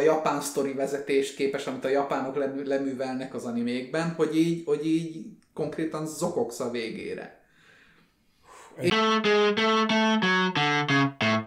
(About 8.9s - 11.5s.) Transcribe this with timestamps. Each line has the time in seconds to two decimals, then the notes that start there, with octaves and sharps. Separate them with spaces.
8.92 A3
9.25 G#3
9.58 A3
9.90 A3
10.23 F#3
10.56 D3
10.90 C#3
11.22 A2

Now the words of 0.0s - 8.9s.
a japán sztori vezetés képes, amit a japánok lemű- leművelnek az animékben, hogy így, hogy így konkrétan zokogsz a végére. És,